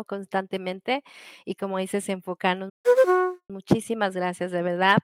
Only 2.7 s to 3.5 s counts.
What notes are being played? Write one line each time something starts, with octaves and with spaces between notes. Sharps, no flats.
B4
C5
F#4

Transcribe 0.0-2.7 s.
Constantemente. Y como dices, enfocarnos.